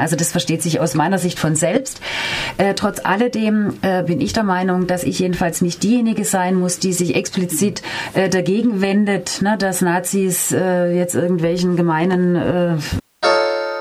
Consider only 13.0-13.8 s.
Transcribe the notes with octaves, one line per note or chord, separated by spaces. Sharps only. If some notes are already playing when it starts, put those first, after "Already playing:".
D#4 F4 A4 C#5